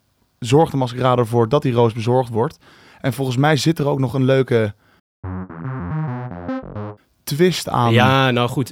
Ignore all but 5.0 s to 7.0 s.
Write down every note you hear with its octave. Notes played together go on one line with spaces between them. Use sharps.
F#2
E2
C3
F2
D#3
B2
F2
C4
F#1
G#2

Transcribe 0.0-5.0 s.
zorgt de maskerade ervoor dat die roos bezorgd wordt. En volgens mij zit er ook nog een leuke